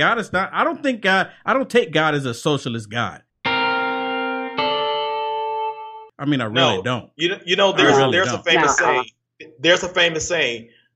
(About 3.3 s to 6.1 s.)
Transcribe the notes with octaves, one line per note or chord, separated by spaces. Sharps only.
C4 A#4
A4 D5